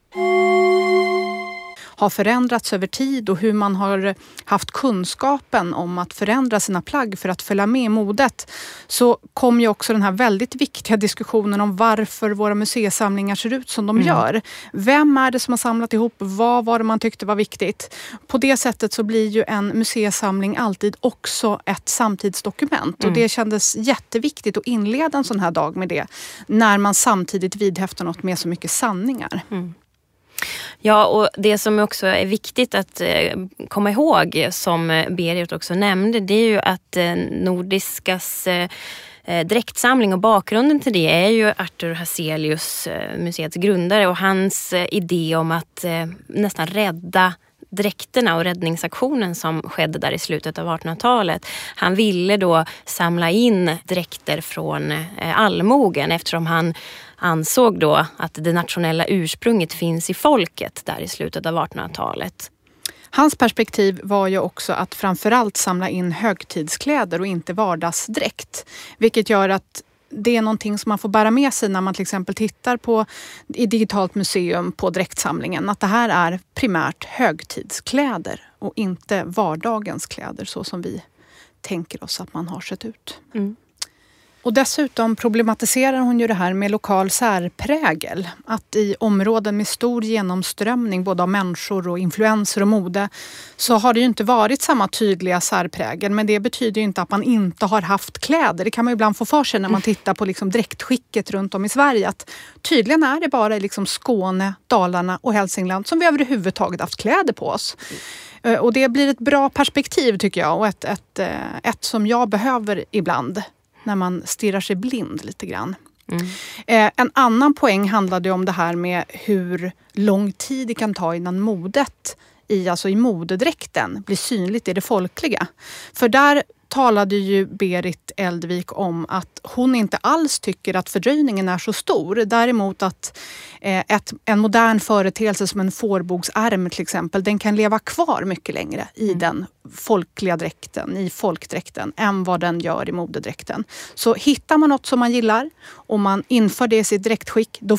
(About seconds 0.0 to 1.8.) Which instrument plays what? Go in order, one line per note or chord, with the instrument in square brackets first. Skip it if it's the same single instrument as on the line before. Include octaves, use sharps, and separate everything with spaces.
[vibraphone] G#3 F5 [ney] F#4 [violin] C6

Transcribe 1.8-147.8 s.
har förändrats över tid och hur man har haft kunskapen om att förändra sina plagg för att följa med i modet. Så kom ju också den här väldigt viktiga diskussionen om varför våra museisamlingar ser ut som de mm. gör. Vem är det som har samlat ihop? Vad var det man tyckte var viktigt? På det sättet så blir ju en museisamling alltid också ett samtidsdokument. Mm. Och det kändes jätteviktigt att inleda en sån här dag med det. När man samtidigt vidhäftar något med så mycket sanningar. Mm. Ja, och det som också är viktigt att eh, komma ihåg, som Berit också nämnde, det är ju att eh, Nordiskas eh, dräktsamling och bakgrunden till det är ju Arthur Hazelius, museets grundare och hans idé om att nästan rädda dräkterna och räddningsaktionen som skedde där i slutet av 1800-talet. Han ville då samla in dräkter från eh, allmogen eftersom han ansåg då att det nationella ursprunget finns i folket där i slutet av 1800-talet. Hans perspektiv var ju också att framförallt samla in högtidskläder och inte vardagsdräkt. Vilket gör att det är någonting som man får bära med sig när man till exempel tittar på i digitalt museum på dräktsamlingen. Att det här är primärt högtidskläder och inte vardagens kläder så som vi tänker oss att man har sett ut. Mm. Och dessutom problematiserar hon ju det här med lokal särprägel. Att i områden med stor genomströmning både av människor och influenser och mode så har det ju inte varit samma tydliga särprägel. Men det betyder ju inte att man inte har haft kläder. Det kan man ibland få för sig när man tittar på liksom dräktskicket runt om i Sverige. Att tydligen är det bara i liksom Skåne, Dalarna och Hälsingland som vi överhuvudtaget haft kläder på oss. Eh, och det blir ett bra perspektiv tycker jag och ett, ett, eh, ett som jag behöver ibland när man stirrar sig blind lite grann. Mm. Eh, en annan poäng handlade om det här med hur lång tid det kan ta innan modet i, alltså i modedräkten blir synligt i det folkliga. För där talade ju Berit Eldvik om att hon inte alls tycker att fördröjningen är så stor. Däremot att eh, ett, en modern företeelse som en fårbogsärm till exempel, den kan leva kvar mycket längre i mm. den folkliga dräkten, i folkdräkten, än vad den gör i modedräkten. Så hittar man något som man gillar och man inför det i sitt dräktskick, då